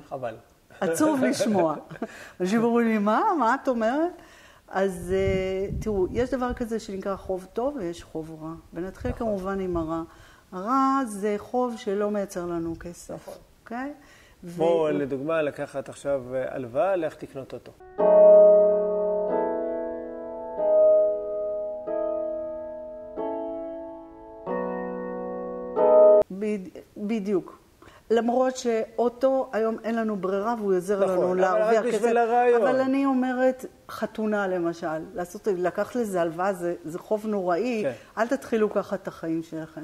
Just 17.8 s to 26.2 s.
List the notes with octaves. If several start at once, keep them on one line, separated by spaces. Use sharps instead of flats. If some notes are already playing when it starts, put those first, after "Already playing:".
Already playing: F#4
F#3 A3 D#4 G#4
B3 E4 A4
G#3 D#4 G#4
E4 A4 D#5
C#4 E4 A4 C#5
F#3 B3 F#4
G#3 B3 D#4 A4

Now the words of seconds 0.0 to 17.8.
חבל. עצוב לשמוע. אנשים אומרים לי, מה? מה את אומרת? אז אה, תראו, יש דבר כזה שנקרא חוב טוב ויש חוב רע. ונתחיל נכון. כמובן עם הרע. הרע זה חוב שלא מייצר לנו כסף, נכון. אוקיי? כמו ו... לדוגמה לקחת עכשיו אה, הלוואה, לך תקנות אוטו.